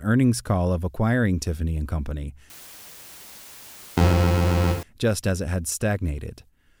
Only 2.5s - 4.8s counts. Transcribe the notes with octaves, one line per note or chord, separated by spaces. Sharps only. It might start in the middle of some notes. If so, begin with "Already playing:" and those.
F2